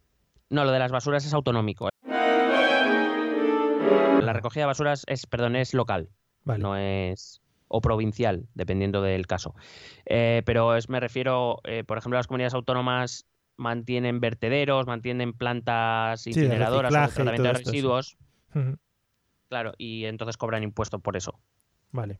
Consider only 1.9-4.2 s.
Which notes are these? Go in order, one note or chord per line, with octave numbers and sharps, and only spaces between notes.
A#3 C4 D#4 E4 F5 F#5
C4 B4 C#5 E5 G5 G#5
A#3 D#4 G#4
D4 A4
E3 G3 A#3 C#4 E4 G#4